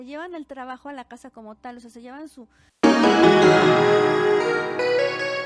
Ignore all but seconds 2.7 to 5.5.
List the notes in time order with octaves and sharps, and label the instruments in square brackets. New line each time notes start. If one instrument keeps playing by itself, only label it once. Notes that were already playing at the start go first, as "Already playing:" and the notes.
[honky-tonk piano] A#3 C#4 [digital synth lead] D#4
[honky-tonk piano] G#3 B3 [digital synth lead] E4
[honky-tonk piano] E3 G#3 [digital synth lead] F#4
[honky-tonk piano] D#3 F#3 [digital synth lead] G#4
[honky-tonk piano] B2 D#3
[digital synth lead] A#4
B4
C#5
C#5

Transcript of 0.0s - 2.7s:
llevan el trabajo a la casa como tal, o sea, se llevan su,